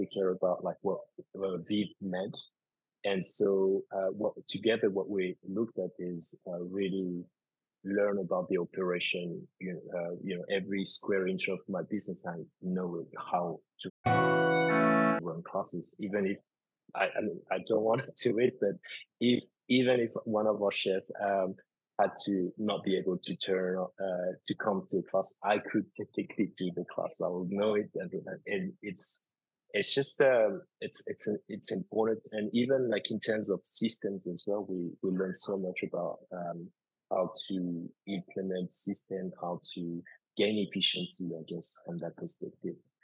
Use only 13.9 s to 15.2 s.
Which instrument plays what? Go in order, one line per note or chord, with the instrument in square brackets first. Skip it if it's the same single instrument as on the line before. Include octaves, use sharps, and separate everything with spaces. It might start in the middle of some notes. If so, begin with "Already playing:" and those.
[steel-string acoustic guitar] C#3 E3 [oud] F#4 [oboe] F#5
[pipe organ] A3 C#4 [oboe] A5